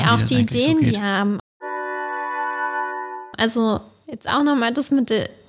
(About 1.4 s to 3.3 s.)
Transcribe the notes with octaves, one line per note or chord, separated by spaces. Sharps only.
D4 F#4 B4 A5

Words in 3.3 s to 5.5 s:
Also jetzt auch nochmal das mit der